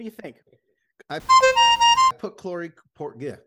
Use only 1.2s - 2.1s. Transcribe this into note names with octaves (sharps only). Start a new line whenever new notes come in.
C6
C5
A#5
A#5
C6